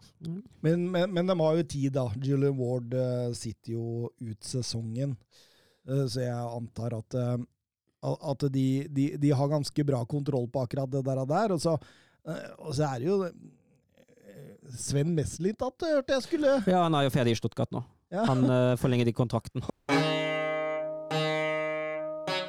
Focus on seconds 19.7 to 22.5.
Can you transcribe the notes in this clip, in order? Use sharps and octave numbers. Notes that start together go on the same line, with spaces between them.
C#3
D#3
D#3
F#3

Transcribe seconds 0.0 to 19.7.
Altså. Men, men, men de har jo tid, da. Julian Ward sitter jo ut sesongen, så jeg antar at, at de, de, de har ganske bra kontroll på akkurat det der. Og, der, og, så, og så er det jo Sven Meslintat hørte jeg skulle Ja, han er jo ferdig i Stuttgart nå. Ja. Han uh, forlenger i kontrakten.